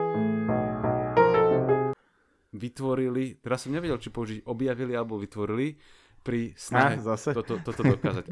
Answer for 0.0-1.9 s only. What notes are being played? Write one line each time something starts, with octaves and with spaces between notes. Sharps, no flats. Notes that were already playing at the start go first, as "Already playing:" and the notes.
Already playing: E3 G#4
A2
B1
B1
F3 A#4
A4
C3
G#4